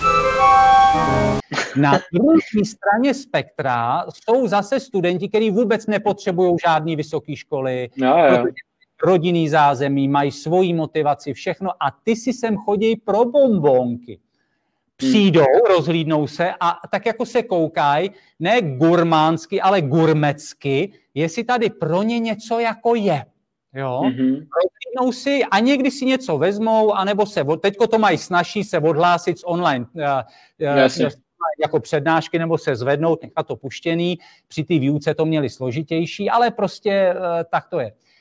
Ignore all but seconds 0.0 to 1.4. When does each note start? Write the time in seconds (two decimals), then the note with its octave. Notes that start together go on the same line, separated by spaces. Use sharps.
0.02 E3 G#4 B4 C5 D6 E6
0.22 C5
0.39 G5 C#6
0.94 E3 A#3 D#4
1.05 E2 C3 G#3 C#4